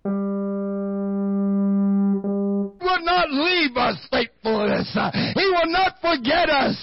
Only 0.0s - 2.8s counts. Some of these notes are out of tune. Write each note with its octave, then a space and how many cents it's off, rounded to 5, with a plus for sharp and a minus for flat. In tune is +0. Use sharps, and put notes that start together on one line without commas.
G3 +20
G3 +35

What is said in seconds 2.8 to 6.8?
will not leave us faithfulness. He will not forget us